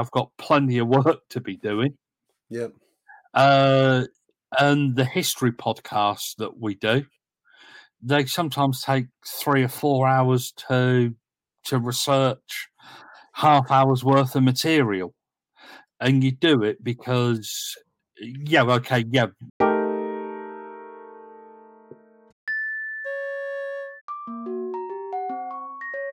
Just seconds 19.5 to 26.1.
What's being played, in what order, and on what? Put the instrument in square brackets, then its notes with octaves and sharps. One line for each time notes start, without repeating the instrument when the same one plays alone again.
[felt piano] A3 D#4 A#4 [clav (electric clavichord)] G4 G5
[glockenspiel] A6
[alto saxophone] C#5
[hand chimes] D6
A#3
F#4
A#5
G4
F#5
C4
C#6
A#6
C#5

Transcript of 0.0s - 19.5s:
I've got plenty of work to be doing. Yep. Uh, and the history podcasts that we do, they sometimes take three or four hours to to research half hour's worth of material, and you do it because yeah, okay, yeah,